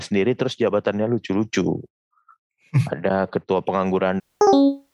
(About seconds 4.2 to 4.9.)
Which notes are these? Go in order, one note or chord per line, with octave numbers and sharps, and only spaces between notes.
G#4
G4
C#4